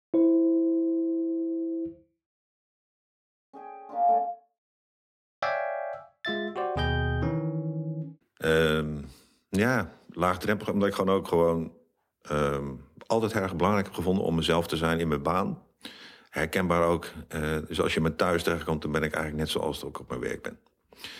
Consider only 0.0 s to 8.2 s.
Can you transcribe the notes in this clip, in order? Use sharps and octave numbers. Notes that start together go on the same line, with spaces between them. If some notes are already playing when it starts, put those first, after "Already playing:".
E4 C5
C#4 G#4 G5
A#3 C#4 D4 F4
G2 A3 C#5
C#5 D5 E5 F5 G5 G#5
G#3 F4 E5 A6
F#4 G4 C5 D5
D#2 B2 G#4 D#5 G5 G6
D#3 E3 C#4